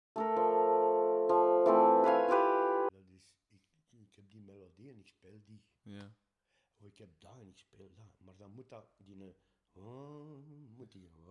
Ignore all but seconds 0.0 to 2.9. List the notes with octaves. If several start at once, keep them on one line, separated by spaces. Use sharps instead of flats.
A3 A4 A#4
F3
F3
E3 A3 C4
B4 C#5 F5 G#5
E4 F4 G4 B4